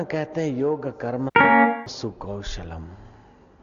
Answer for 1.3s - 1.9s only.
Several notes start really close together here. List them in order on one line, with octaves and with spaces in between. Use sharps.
A#4 C#4 A#3